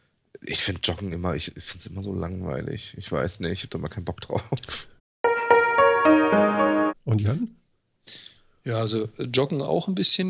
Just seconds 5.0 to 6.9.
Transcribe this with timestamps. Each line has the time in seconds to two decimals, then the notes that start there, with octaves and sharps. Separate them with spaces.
5.24 A#4
5.51 A#4
5.78 C#5
6.05 D#4
6.32 G#3
6.59 C#5